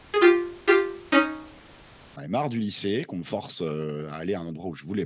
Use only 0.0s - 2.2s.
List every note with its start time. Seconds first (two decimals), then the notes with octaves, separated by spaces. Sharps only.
0.14 G#4
0.21 F4 G4
0.68 F4 G4
1.12 C#4 D#4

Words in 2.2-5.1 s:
avais marre du lycée, qu'on me force euh, à aller à un endroit où je voulais